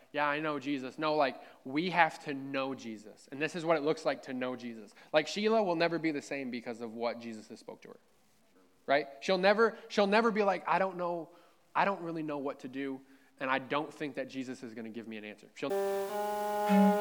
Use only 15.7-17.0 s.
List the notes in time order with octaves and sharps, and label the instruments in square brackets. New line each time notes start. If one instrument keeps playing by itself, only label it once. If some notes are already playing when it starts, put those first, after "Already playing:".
Already playing: [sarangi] G3
G#3
[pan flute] G3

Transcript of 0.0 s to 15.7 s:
yeah, I know Jesus. No, like, we have to know Jesus. And this is what it looks like to know Jesus. Like, Sheila will never be the same because of what Jesus has spoke to her. Right? She'll never, she'll never be like, I don't know, I don't really know what to do, and I don't think that Jesus is going to give me an answer. She'll